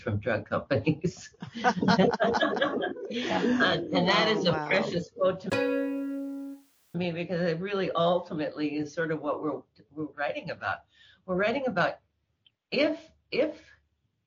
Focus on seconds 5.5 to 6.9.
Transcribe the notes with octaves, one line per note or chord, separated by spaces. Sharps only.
C#4 B4